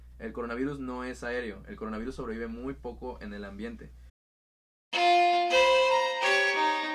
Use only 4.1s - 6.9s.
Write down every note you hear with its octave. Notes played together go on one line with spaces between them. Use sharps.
F4
C5 B5
A#5
G4 C#5
D#4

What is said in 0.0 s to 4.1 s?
El coronavirus no es aéreo, el coronavirus sobrevive muy poco en el ambiente.